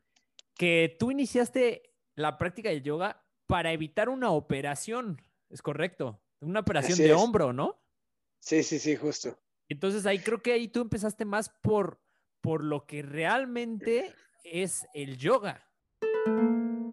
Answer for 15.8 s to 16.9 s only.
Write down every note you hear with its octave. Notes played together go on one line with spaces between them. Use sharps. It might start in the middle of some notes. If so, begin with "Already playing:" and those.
A4
B4
A3
A#3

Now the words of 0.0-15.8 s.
que tú iniciaste la práctica del yoga para evitar una operación, es correcto, una operación de hombro, ¿no? Sí, sí, sí, justo. Entonces ahí creo que ahí tú empezaste más por, por lo que realmente es el yoga.